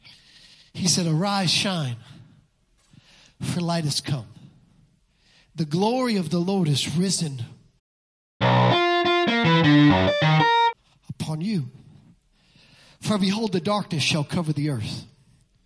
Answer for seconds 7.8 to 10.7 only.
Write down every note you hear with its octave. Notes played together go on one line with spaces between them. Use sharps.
B1
F4
F4
A#3
E3
D3
F#2
D5
D#3
A#4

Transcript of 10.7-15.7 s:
upon you. For behold, the darkness shall cover the earth.